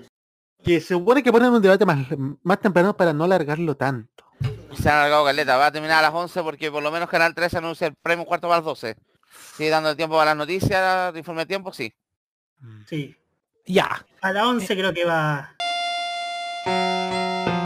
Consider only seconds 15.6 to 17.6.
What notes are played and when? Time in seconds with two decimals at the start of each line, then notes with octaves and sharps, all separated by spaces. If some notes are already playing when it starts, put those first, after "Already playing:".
Already playing: F5
16.66 F#3 F5
17.11 F#3 F5
17.47 F3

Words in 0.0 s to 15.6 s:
Que se supone que ponen un debate más, más temprano para no alargarlo tanto. Se han alargado caleta, va a terminar a las 11 porque por lo menos Canal 13 anuncia el premio cuarto para las 12. Sigue dando el tiempo para las noticias, de informe de tiempo, sí. sí. Ya, A las 11 creo que va.